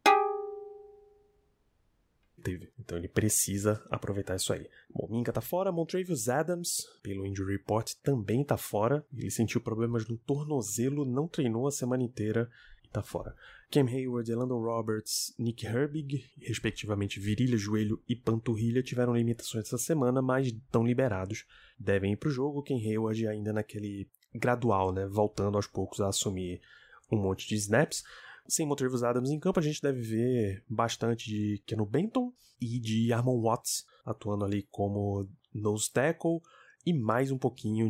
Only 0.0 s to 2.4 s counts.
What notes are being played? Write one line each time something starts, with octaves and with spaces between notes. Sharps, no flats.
G4 G#4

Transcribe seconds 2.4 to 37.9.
teve. Então ele precisa aproveitar isso aí. Bom, Minka tá fora, Montrevious Adams, pelo injury report, também tá fora. Ele sentiu problemas no tornozelo, não treinou a semana inteira tá fora. Cam Hayward, Elandon Roberts, Nick Herbig, respectivamente virilha, joelho e panturrilha, tiveram limitações essa semana, mas estão liberados. Devem ir pro jogo. Cam Hayward ainda naquele gradual, né? Voltando aos poucos a assumir um monte de snaps. Sem Motorius Adams em campo, a gente deve ver bastante de Keno Benton e de Armon Watts atuando ali como nose tackle e mais um pouquinho